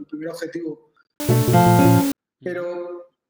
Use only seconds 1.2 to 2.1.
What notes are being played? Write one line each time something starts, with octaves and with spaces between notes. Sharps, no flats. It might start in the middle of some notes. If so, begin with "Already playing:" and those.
Already playing: D4
B2 A3
B2
F3
A#2
C#4
A#2